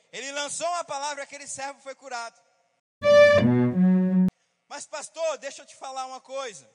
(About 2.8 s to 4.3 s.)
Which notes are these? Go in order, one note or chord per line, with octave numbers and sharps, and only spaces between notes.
D5
B2
F#3